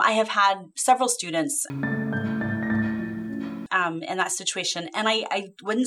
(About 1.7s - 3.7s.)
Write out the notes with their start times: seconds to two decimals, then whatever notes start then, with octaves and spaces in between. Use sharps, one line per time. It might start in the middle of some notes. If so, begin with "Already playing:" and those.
Already playing: C#3
1.83 A3 A6
2.13 A2 G6
2.41 A2 A6
2.63 A#6
2.70 A2 A6
2.99 F3
3.29 C#4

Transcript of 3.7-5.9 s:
um, in that situation, and I, I wouldn't